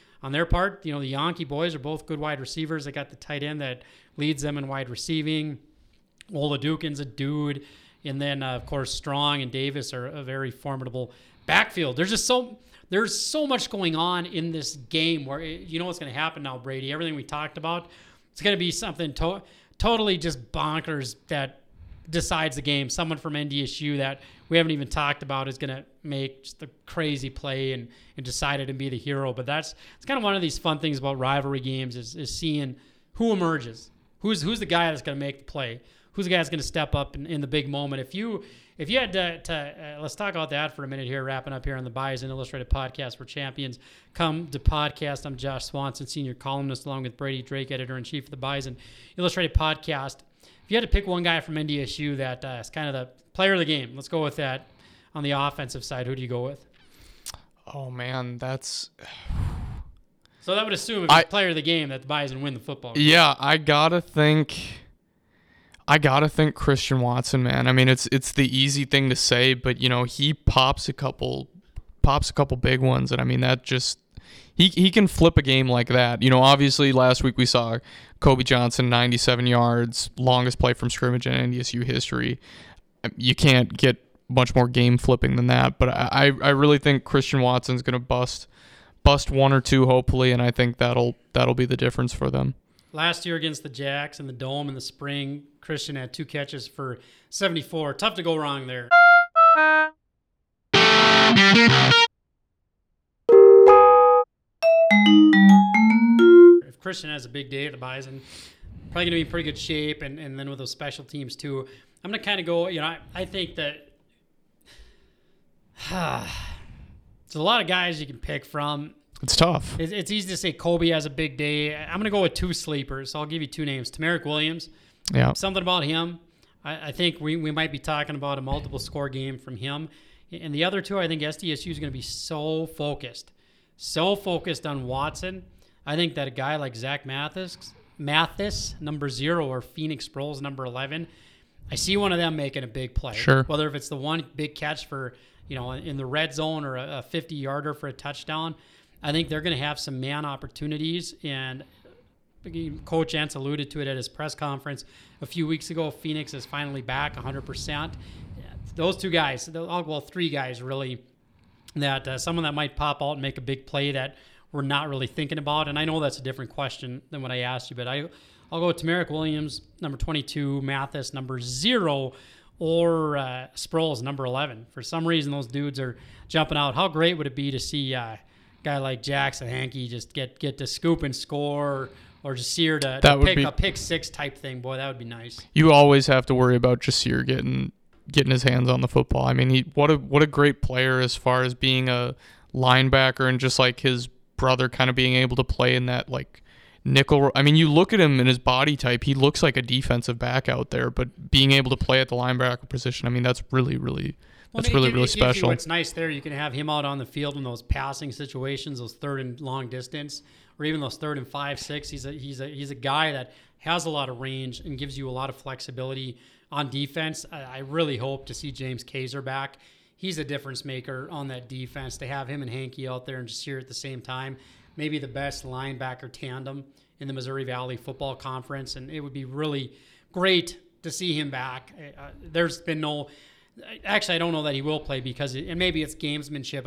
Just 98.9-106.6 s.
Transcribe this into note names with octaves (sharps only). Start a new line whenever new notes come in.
F5
E5
D#4
A3 G4
G3
A#3
C2
A#4
G4 A#4
B4 G#5 D#6
E5
G#3
D#4
G3
G#5
A3
A#3
F4